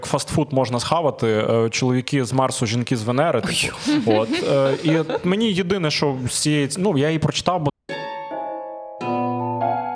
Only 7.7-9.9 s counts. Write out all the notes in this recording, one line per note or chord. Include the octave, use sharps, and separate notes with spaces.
C#5 A5 A#5
E4 C5 D#5 G#5
A#2 B3
A5
F5 F#5 G#5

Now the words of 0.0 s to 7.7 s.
фастфуд можна схавати. е, Чоловіки з Марсу, жінки з Венери. Типу. От. е, І мені єдине, що з цієї ну я її прочитав, бо